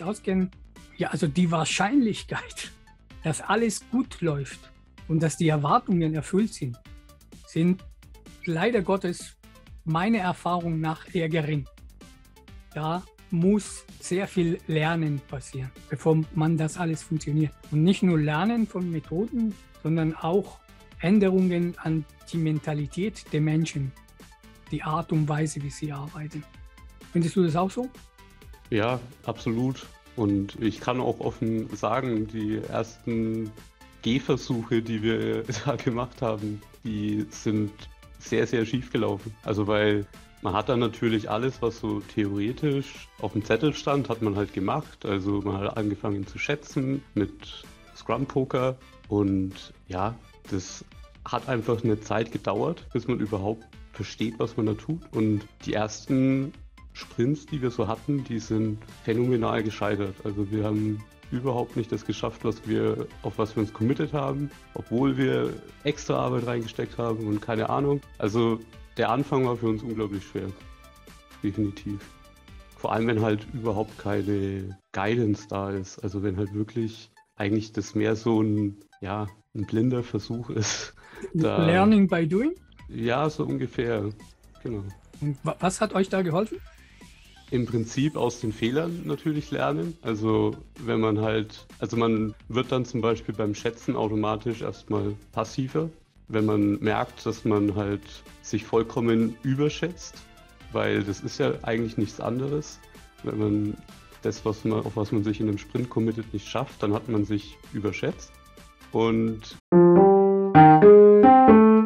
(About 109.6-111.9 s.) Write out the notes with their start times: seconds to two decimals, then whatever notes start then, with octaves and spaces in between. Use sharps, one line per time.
109.72 F3
109.96 G3
110.55 D#3
110.82 G#3
111.23 C4
111.48 A3